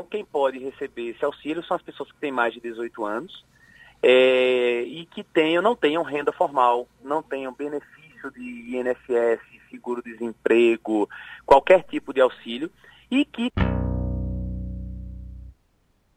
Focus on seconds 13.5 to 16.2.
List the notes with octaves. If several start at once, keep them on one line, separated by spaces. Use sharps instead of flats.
B1 F#2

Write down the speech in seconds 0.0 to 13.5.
quem pode receber esse auxílio são as pessoas que têm mais de 18 anos é, e que tenham, não tenham renda formal, não tenham benefício benefício de INSS, seguro-desemprego, qualquer tipo de auxílio, e que